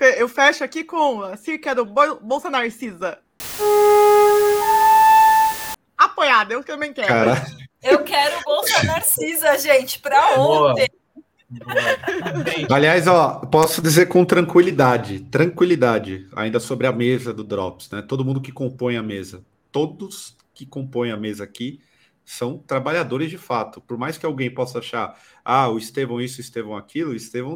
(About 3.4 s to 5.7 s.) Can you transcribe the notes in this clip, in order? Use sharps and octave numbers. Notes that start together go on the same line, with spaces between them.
G#4
A5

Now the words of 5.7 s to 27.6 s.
Apoiada, eu também quero. Cara. Eu quero Bolsa Narcisa, gente, para ontem. Aliás, ó, posso dizer com tranquilidade, tranquilidade, ainda sobre a mesa do Drops, né? Todo mundo que compõe a mesa, todos que compõem a mesa aqui são trabalhadores de fato. Por mais que alguém possa achar, ah, o Estevão isso, o Estevão aquilo, o Estevão